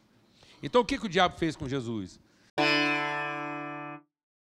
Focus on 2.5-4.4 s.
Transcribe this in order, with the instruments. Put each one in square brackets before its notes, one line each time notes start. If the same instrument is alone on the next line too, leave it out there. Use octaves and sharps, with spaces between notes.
[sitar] D3 E4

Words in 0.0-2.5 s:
Então o que, que o diabo fez com Jesus?